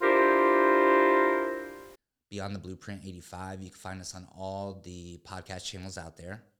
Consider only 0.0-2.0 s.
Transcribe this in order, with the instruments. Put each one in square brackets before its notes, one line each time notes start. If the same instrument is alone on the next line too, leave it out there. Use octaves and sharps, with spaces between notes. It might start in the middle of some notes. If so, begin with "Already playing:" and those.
[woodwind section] D4 E4 F4 G4 A#4 C5